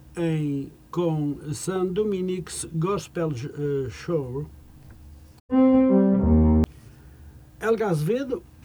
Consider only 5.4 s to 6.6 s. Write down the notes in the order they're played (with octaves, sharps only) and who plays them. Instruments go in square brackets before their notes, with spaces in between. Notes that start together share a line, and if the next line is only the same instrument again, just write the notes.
[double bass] C4
G3
D#2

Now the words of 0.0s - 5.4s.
em, com San Dominix Gospel uh, Show.